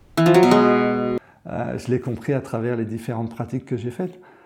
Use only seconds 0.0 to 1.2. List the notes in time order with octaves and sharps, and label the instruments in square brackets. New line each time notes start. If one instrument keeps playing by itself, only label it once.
[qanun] E3
F3
F#3
B2
G#3